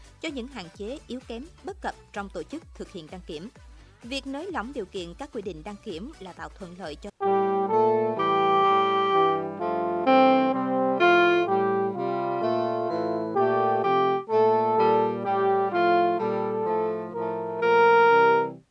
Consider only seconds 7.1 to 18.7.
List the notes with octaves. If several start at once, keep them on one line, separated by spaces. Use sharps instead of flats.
A2 G3 G4
A#2 A3 A4
A2 E3 G3 G4
A2 G3
G2 E3 G3
G2 F3 A3 F4
G2 E3 A3 C4
C3 G3 C4
A2 F3 A3 F4
A2 G3 G4
C3 G3 F4
A#2 A3
A2 E3 A3
A#2 A3 G4
C3 F3 A3 G4
A#2 A3 A4
A#2 G3
A2 G3 G4
A2 F3 A3 F4
A#2 G3 A4
A2 F3 A3
A2 F3 A3 A#4
A#2 F3 A3 A#4
C3 E3 G3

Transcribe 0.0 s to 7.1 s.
cho những hạn chế yếu kém bất cập trong tổ chức thực hiện đăng kiểm. Việc nới lỏng điều kiện các quy định đăng kiểm là tạo thuận lợi cho